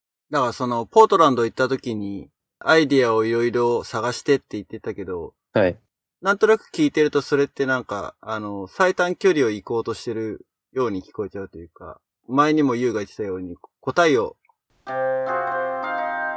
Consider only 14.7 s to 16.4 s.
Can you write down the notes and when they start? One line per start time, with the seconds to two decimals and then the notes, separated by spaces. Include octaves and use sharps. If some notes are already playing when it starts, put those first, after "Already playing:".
14.87 C3 G4
15.26 C4 F4 F#4 G#4
15.47 G4 C5
15.83 D#4 F5
15.98 D#4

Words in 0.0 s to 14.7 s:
だからその、ポートランド行った時に、アイディアをいろいろ探してって言ってたけど、はい。なんとなく聞いてるとそれってなんか、あの、最短距離を行こうとしてるように聞こえちゃうというか、前にも優が言ってたように、答えを、